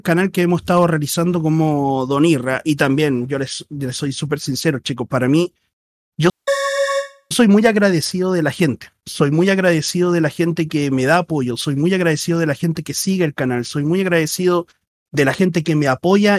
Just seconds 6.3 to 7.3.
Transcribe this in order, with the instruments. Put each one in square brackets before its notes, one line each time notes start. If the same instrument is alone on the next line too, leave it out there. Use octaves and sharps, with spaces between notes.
[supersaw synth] C#5 A6 A#6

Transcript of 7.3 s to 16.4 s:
soy muy agradecido de la gente. Soy muy agradecido de la gente que me da apoyo. Soy muy agradecido de la gente que sigue el canal. Soy muy agradecido de la gente que me apoya